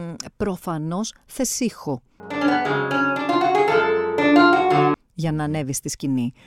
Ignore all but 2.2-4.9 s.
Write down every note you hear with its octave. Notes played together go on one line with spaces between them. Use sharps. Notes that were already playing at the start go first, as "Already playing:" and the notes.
Already playing: F#2 G#3
D4
C#4
B3
F2 C#3 F#3 G#3
C#4
D4
F4
F#4
G#4
F#2 F3 G#3 A4
D4
F4
F#4
D3 F#3 F#4